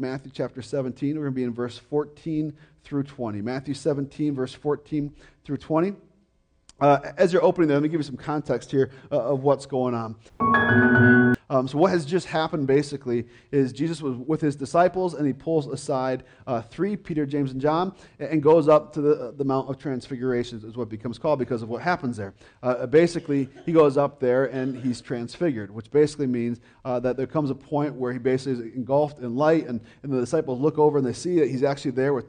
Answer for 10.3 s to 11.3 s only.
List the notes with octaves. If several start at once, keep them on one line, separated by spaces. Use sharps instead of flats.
A#3 C#6
G#6
B2 F#6
G#6
B2 F#6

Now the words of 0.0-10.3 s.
Matthew chapter 17. We're going to be in verse 14 through 20. Matthew 17, verse 14 through 20. Uh, as you're opening there, let me give you some context here uh, of what's going on.